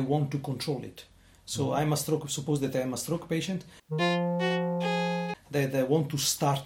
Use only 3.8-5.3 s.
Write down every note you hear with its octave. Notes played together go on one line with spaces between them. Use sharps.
D#3
F3 F4
F#4
G#4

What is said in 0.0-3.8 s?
want to control it. So Mm-hmm. I'm a stroke. Suppose that I'm a stroke patient